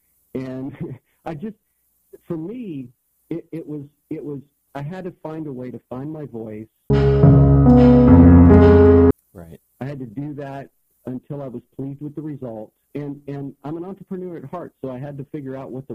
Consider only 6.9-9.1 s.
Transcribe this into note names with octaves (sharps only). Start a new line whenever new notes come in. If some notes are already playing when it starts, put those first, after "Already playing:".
Already playing: C#2 G#3
C#2
B3
F2
G#3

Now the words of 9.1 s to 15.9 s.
Right. I had to do that until I was pleased with the result. And, and I'm an entrepreneur at heart, so I had to figure out what the